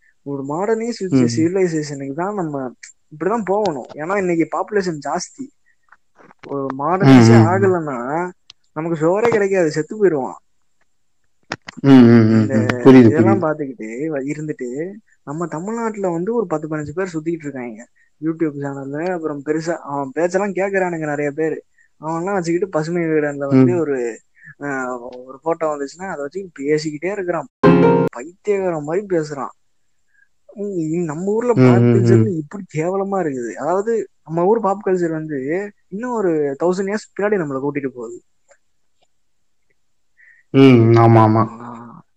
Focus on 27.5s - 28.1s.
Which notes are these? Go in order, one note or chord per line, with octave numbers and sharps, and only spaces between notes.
C#3 F3 C4 C5
A#4